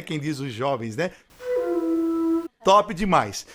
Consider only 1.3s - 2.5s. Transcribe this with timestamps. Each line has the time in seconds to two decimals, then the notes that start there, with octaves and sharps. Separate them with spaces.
1.40 B4
1.57 F4
1.72 E4